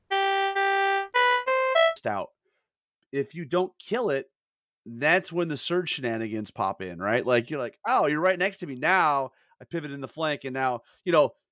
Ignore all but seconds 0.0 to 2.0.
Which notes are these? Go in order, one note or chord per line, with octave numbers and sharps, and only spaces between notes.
G4
G4
B4
C5
E5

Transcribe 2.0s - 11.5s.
stout. If you don't kill it, that's when the surge shenanigans pop in, right? Like you're like, oh, you're right next to me now. I pivot in the flank, and now you know